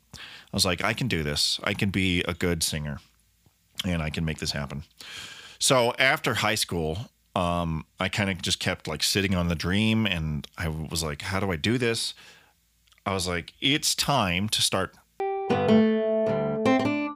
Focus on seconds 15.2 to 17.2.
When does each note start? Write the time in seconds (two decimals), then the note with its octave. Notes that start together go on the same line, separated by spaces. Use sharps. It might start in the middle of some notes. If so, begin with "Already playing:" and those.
Already playing: G4
15.50 G2 D3 G3 B3
15.68 A3
16.26 D2 D3 G3
16.65 C4
16.79 C4
16.85 D4